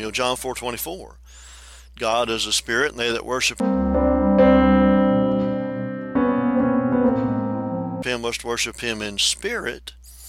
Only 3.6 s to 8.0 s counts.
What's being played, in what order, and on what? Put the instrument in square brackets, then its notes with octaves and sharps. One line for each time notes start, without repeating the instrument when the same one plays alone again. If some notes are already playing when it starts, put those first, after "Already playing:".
Already playing: [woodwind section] G3 [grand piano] A#3 C4
[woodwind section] C#2
[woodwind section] G3 [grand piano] C4 D4
[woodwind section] G3
[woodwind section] C#2 [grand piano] C4 D4
[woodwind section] G3
G3
B2
G3
B2
B2
B2
[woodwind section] G3 [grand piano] B3 C#4
[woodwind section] A#3
[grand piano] C4
[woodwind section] B2 [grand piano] B3 C#4
[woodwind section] B2
[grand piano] B3
[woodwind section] A2 [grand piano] A#3 C4
[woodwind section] G#3
A2
F3